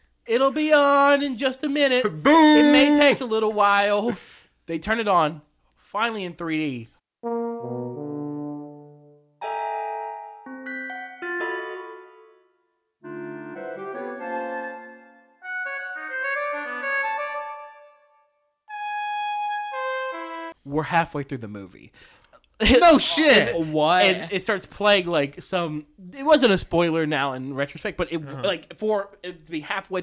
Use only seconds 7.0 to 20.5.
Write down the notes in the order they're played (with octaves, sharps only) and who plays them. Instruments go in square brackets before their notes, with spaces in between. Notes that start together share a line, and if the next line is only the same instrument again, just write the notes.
[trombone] A#3
B2
D3
[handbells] A4 D#5 E5 G5 G#5 A#5
C4
F#6 G6 B6
F#5
F4 F6 A6
F#4 A4 D#5 F#5 B5
[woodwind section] D3 A3 D4 D#4 F4
G3 E4 B4 C5 E5 F#5
G4
B3 C4 F4 A4 B4 C#5
A#3 C#4 F4 C5 F5 A5
[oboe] F#5
C#5
F#5
D#4
C5
C#5
D5
D4
B3
C#5
A5
D5
[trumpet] G#5
C5
E4